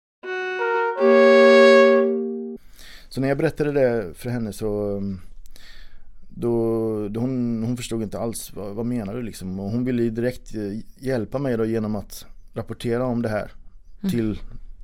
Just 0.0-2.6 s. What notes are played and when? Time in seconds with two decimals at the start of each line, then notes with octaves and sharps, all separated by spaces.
0.24 F#4
0.60 A#4
0.98 A#3 G4 C#5